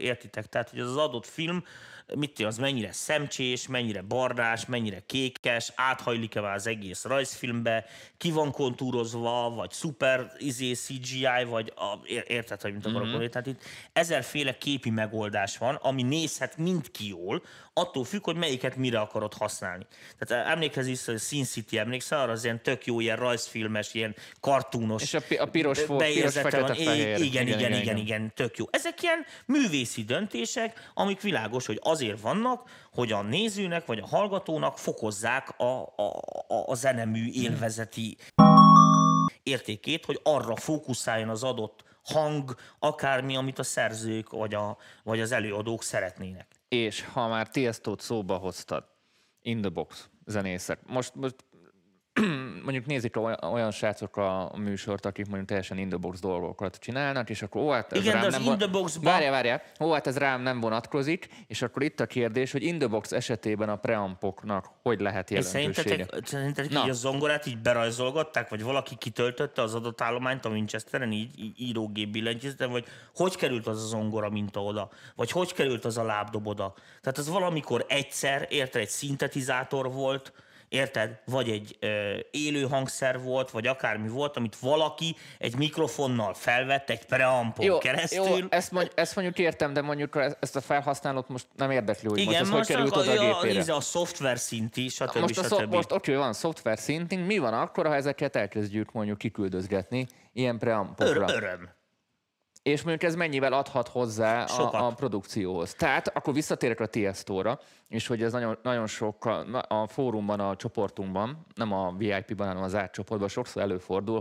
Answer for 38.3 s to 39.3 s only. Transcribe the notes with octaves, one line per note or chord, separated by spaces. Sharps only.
E3 G#3 C4 C#6
C#6
D6
D6